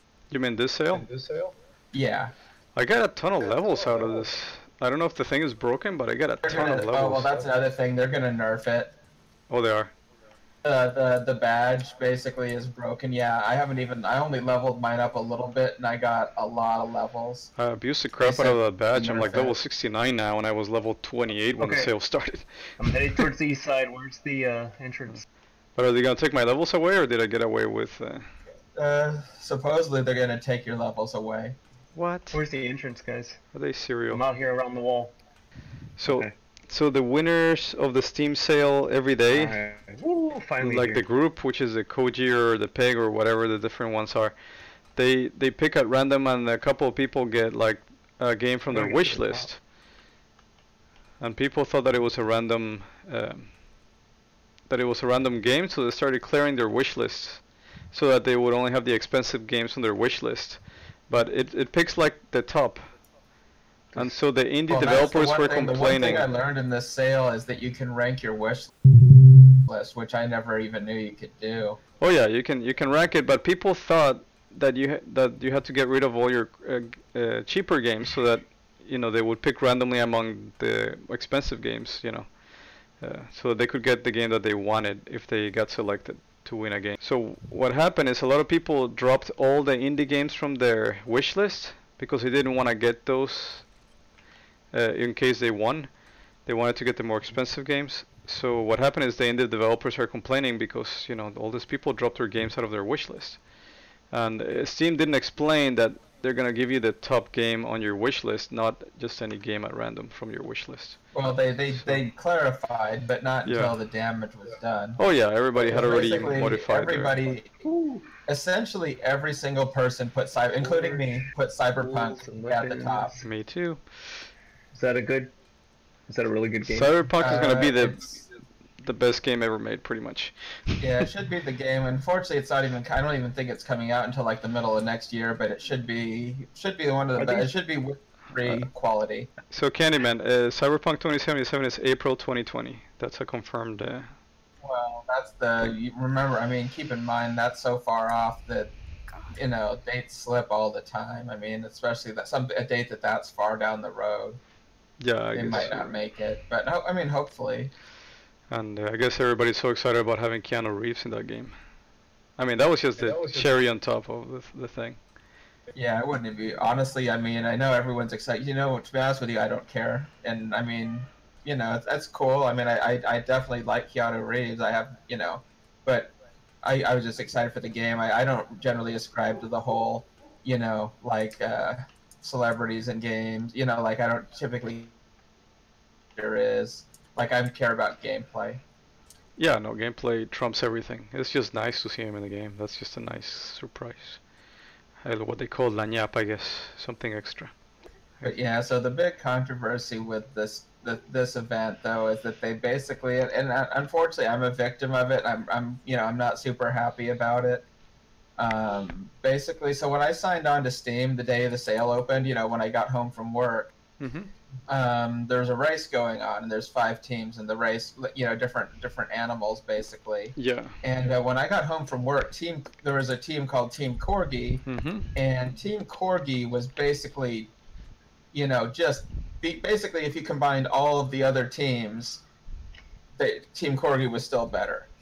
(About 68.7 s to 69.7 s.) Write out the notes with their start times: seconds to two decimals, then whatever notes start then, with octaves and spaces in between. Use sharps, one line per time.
68.85 C3
68.93 A#2
69.02 B2
69.10 C3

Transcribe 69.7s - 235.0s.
list, which I never even knew you could do. Oh yeah, you can you can rank it, but people thought that you that you had to get rid of all your uh, uh, cheaper games so that you know they would pick randomly among the expensive games, you know. uh, so they could get the game that they wanted if they got selected to win a game. So what happened is a lot of people dropped all the indie games from their wish list because they didn't want to get those uh, in case they won. They wanted to get the more expensive games. So what happened is the indie developers are complaining because you know all these people dropped their games out of their wish list, and uh, Steam didn't explain that they're gonna give you the top game on your wish list, not just any game at random from your wish list. Well, they they, they clarified, but not Yeah. until the damage was done. Oh yeah, everybody had already modified their- Everybody, essentially every single person put cyber, including me, put cyberpunk at the top. Me too. Is that a good? Is that a really good game? Cyberpunk is gonna be Uh, the the best game ever made, pretty much. yeah, it should be the game. Unfortunately, it's not even. I don't even think it's coming out until like the middle of next year. But it should be. Should be one of the I think- best. It should be free quality. So Candyman, uh, Cyberpunk 2077 is April 2020. That's a confirmed. Uh, Well, that's the. You remember, I mean, keep in mind that's so far off that you know dates slip all the time. I mean, especially that some a date that that's far down the road, yeah, I they guess. might not make it. But ho- I mean, hopefully. And uh, I guess everybody's so excited about having Keanu Reeves in that game. I mean, that was just Yeah, the was just- cherry on top of the, the thing. Yeah, it wouldn't be. Honestly, I mean, I know everyone's excited. You know, to be honest with you, I don't care. And I mean, you know, it's- that's cool. I mean, I, I, I definitely like Keanu Reeves. I have, you know, but I, I was just excited for the game. I, I don't generally ascribe to the whole, you know, like uh, celebrities in games. You know, like I don't typically. There is like I care about gameplay. Yeah, no, gameplay trumps everything. It's just nice to see him in the game. That's just a nice surprise. What they call la ñapa, I guess, something extra. But yeah, so the big controversy with this the, this event though is that they basically and uh, unfortunately I'm a victim of it. I'm I'm you know I'm not super happy about it. Um, basically, so when I signed on to Steam the day the sale opened, you know when I got home from work, hmm um, there's a race going on and there's five teams in the race. You know different different animals basically. Yeah. And uh, when I got home from work, team there was a team called Team Corgi hmm and Team Corgi was basically, you know, just be, basically if you combined all of the other teams, they, Team Corgi was still better.